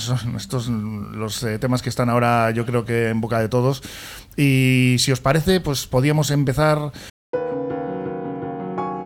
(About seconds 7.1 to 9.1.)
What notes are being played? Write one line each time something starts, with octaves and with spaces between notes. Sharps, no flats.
D#2 B4
C#3
D#2
F#3
D#2
C#3
D#2
F#3
D#2 G#5 C#6